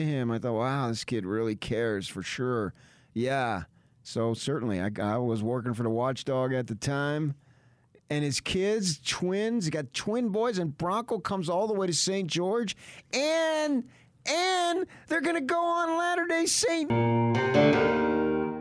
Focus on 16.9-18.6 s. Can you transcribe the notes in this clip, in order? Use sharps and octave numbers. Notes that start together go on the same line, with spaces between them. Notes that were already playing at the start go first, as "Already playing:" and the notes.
Already playing: A#2
C3
D2 D3
D#2 D#3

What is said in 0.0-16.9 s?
him. I thought, wow, this kid really cares for sure. Yeah. So certainly, I, I was working for the Watchdog at the time, and his kids, twins, he got twin boys, and Bronco comes all the way to St. George, and and they're going to go on Latter Day Saint